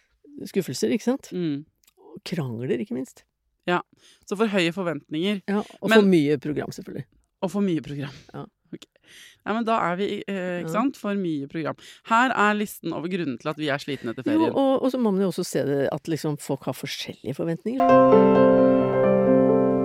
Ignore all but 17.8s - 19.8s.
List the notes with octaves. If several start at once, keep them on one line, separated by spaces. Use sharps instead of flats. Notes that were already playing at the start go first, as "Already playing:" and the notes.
Already playing: C4 F5
C3 C5
G3 A4
C3 C5
C4
C3
C5
G3 D5
C3 C5
C4 A4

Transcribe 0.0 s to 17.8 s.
skuffelser, ikke sant? mm. Og krangler, ikke minst. Ja. Så for høye forventninger, Ja, og Men- for mye program, selvfølgelig. og for mye program. Ja. Nei, men da er vi, eh, ikke Ja. sant, for mye program. Her er listen over grunnen til at vi er slitne etter Jo, og, og så må man jo også se det at liksom folk har forskjellige forventninger.